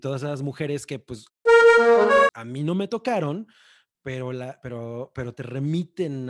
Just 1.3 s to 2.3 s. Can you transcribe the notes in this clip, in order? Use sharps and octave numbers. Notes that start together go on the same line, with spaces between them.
A#4
A#4
A#3
G#3
C#5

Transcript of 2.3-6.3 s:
a mí no me tocaron, pero, la, pero, pero te remiten